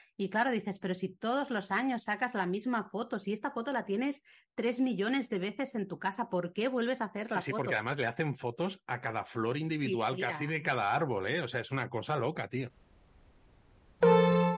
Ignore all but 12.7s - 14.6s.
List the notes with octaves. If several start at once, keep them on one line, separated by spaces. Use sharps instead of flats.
F3 A4 A#4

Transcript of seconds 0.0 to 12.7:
Y claro, dices, pero si todos los años sacas la misma foto, si esta foto la tienes tres millones de veces en tu casa, ¿por qué vuelves a hacer la sí, foto? Sí, porque además le hacen fotos a cada flor individual, casi de cada árbol, ¿eh? O sea, es una cosa loca, tío.